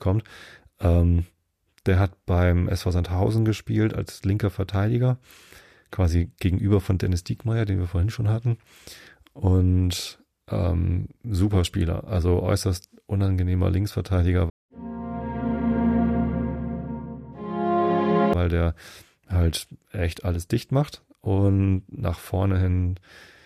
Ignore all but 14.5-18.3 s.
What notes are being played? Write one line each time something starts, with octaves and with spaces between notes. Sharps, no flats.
D2 C3 F3 A#3
G#2 F3 G#3 C#4 F4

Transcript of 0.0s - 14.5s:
kommt. Ähm, der hat beim SV Sandhausen gespielt als linker Verteidiger, quasi gegenüber von Dennis Diekmeyer, den wir vorhin schon hatten. Und ähm, super Spieler, also äußerst unangenehmer Linksverteidiger,